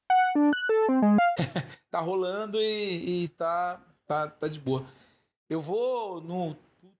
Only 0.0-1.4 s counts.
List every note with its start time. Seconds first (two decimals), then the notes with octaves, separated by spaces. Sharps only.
0.10 F#5
0.35 D4
0.53 F#6
0.69 A4
0.89 C4
1.02 G#3
1.18 F5